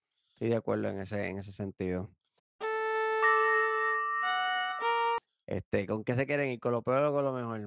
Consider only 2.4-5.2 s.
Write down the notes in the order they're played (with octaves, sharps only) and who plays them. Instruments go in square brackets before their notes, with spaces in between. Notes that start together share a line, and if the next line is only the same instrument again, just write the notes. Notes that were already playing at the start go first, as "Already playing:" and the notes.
[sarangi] A4
[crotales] D6 E6 A#6
[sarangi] F#5
A#4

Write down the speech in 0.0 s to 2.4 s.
estoy de acuerdo en ese, en ese sentido.